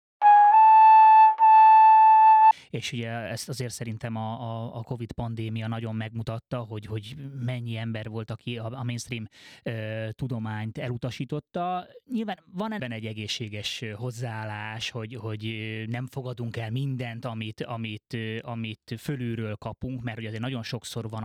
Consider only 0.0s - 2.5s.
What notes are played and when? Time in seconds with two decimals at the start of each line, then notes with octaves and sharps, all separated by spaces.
0.23 G#5
0.52 A5
1.40 A5